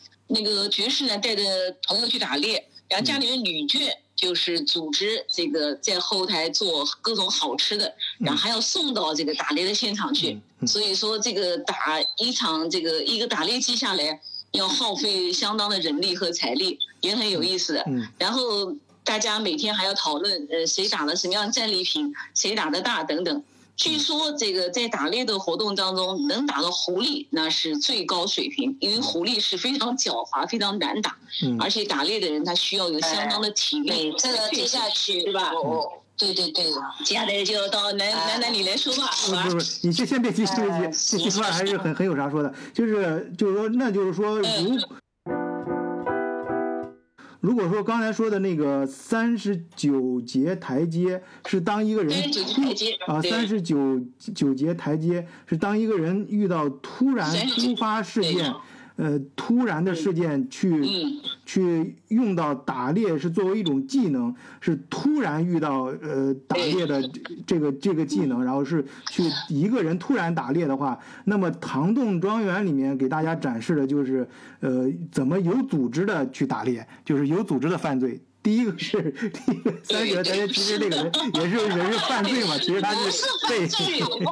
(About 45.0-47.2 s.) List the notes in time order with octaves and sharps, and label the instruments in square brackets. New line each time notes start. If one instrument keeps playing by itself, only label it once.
[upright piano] F3 B3 D4
F3 B3 D4
B3 E4 G4 B4
B3 E4 G4 B4